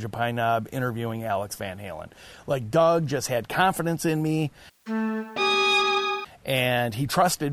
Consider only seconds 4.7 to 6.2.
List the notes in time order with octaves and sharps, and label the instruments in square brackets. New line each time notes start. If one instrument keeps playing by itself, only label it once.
[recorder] A3
[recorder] G4 [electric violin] G#5 D#6